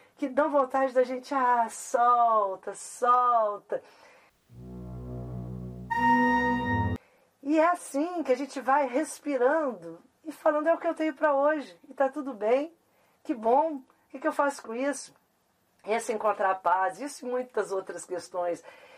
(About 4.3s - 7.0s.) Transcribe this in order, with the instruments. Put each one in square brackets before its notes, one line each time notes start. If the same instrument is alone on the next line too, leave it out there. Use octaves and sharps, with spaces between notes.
[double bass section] B1
[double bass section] C2 B3 [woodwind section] A#5
[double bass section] F2 G#2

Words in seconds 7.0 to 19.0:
E é assim que a gente vai respirando e falando é o que eu tenho para hoje e tá tudo bem. Que bom. O que, que eu faço com isso? Esse encontrar paz, isso e muitas outras questões.